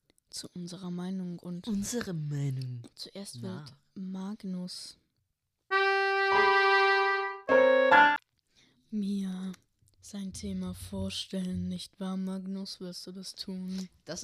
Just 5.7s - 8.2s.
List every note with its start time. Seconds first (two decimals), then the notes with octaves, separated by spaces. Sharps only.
5.72 G4
6.32 G#4 B5
7.49 C4 A#4 C#5
7.91 D4 A5 F6 G#6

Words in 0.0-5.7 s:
zu unserer Meinung. Und Unsere Meinung. zuerst Na. wird Magnus